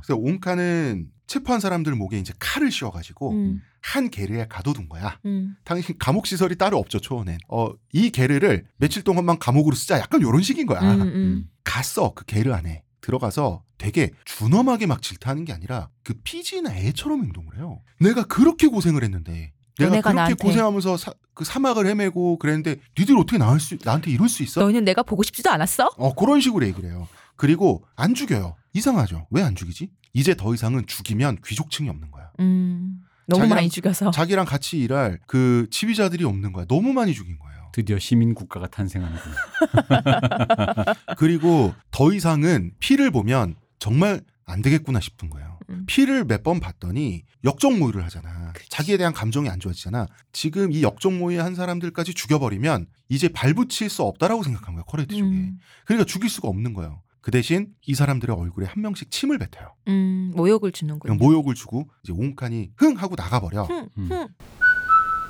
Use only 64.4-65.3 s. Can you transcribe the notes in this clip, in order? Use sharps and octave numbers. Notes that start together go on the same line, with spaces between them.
F#6
E6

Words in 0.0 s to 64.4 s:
그래서 옹카는 체포한 사람들 목에 이제 칼을 씌워가지고 음, 한 게르에 가둬둔 거야. 음. 당신 감옥 시설이 따로 없죠 초원엔. 어이 게르를 며칠 동안만 감옥으로 쓰자. 약간 이런 식인 거야. 음, 음. 갔어 그 게르 안에 들어가서 되게 준엄하게 막 질타하는 게 아니라 그 피지나 애처럼 행동을 해요. 내가 그렇게 고생을 했는데 내가 그렇게 나한테. 고생하면서 사, 그 사막을 헤매고 그랬는데 니들 어떻게 나을 수 나한테 이럴 수 있어? 너희는 내가 보고 싶지도 않았어? 어 그런 식으로 얘기를 해요. 그리고 안 죽여요. 이상하죠. 왜 안 죽이지? 이제 더 이상은 죽이면 귀족층이 없는 거야. 음. 너무 자기랑- 많이 죽여서. 자기랑 같이 일할 그 지휘자들이 없는 거야. 너무 많이 죽인 거예요. 드디어 시민 국가가 탄생하는군요. 그리고 더 이상은 피를 보면 정말 안 되겠구나 싶은 거예요. 음. 피를 몇 번 봤더니 역적 모의를 하잖아. 자기에 대한 감정이 안 좋아지잖아. 지금 이 역적 모의 한 사람들까지 죽여버리면 이제 발붙일 수 없다라고 생각한 거야. 커레이트족에. 음, 그러니까 죽일 수가 없는 거예요. 그 대신 이 사람들의 얼굴에 한 명씩 침을 뱉어요. 음, 모욕을 주는군요. 그냥 모욕을 주고 이제 옹칸이 흥 하고 나가버려. 흠, 음.